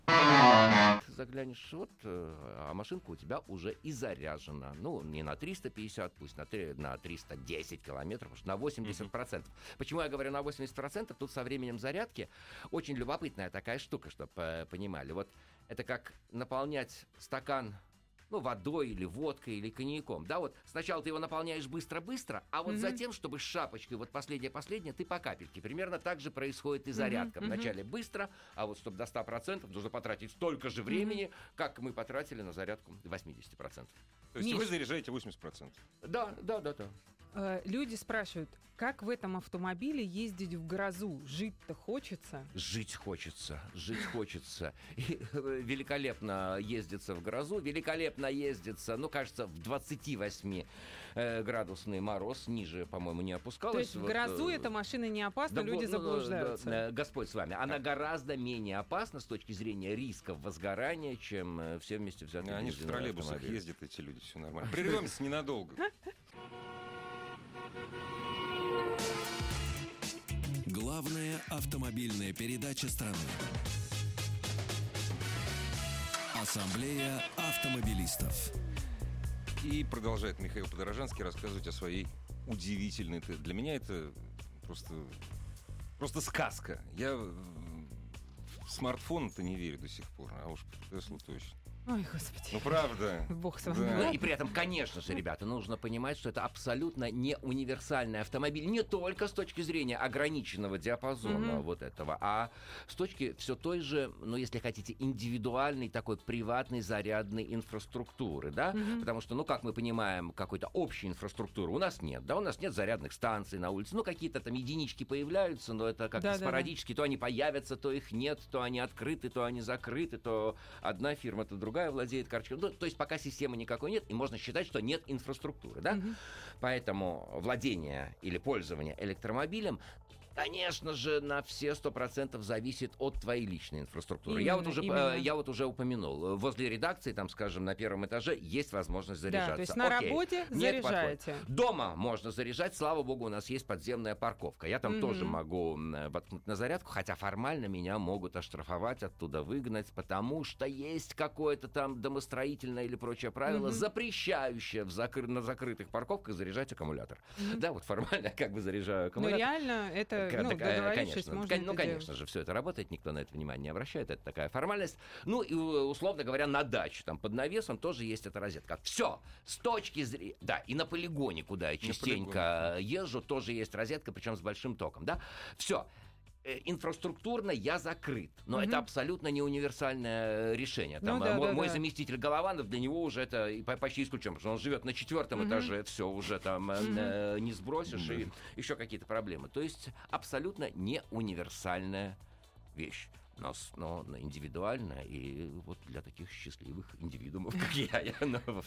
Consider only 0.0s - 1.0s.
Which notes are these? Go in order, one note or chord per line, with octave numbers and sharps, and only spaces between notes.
E3
D3
C#3
B2
A2
G#2